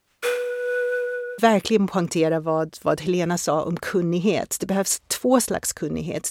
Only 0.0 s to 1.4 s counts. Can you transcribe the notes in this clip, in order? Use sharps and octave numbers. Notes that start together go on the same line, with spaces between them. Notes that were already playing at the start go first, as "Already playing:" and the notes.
B4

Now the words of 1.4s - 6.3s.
verkligen poängtera vad, vad Helena sa om kunnighet. Det behövs två slags kunnighet.